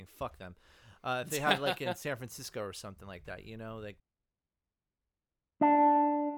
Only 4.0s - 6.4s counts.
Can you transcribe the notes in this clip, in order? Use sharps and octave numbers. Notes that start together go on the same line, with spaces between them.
D4